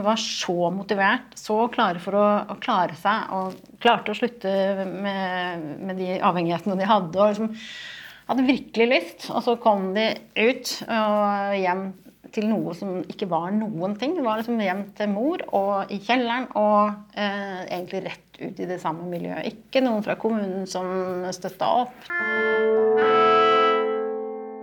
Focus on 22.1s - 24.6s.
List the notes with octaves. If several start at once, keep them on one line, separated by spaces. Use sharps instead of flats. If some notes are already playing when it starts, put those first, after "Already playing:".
Already playing: F4
A3
A3
A3
B3
D4
C4 E4
C4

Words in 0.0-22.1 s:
var så motivert, så klare for å, å klare seg, og klarte å slutte med, med de avhengighetene de hadde. og liksom, hadde virkelig lyst. Og så kom de ut og hjem til noe som ikke var noen ting. Det var liksom hjem til mor og i kjelleren og eh, egentlig rett ut i det samme miljøet. Ikke noen fra kommunen som støtta opp.